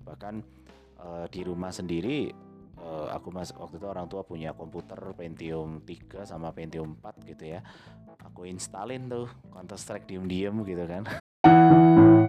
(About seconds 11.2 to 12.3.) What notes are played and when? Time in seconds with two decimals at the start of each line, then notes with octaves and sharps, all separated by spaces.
11.44 E3 F#5
11.70 E3
11.96 A2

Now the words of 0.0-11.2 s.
Bahkan uh, di rumah sendiri uh, aku mas waktu itu orang tua punya komputer Pentium 3 sama Pentium 4 gitu ya. Aku instalin tuh Counter Strike diem-diem gitu kan.